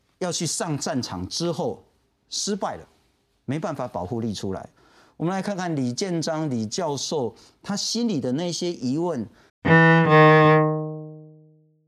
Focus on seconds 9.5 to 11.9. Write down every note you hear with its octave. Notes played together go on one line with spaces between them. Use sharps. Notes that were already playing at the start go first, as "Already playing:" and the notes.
E3
D#3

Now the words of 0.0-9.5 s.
要去上战场之后失败了，没办法保护力出来。我们来看看李建章李教授他心里的那些疑问，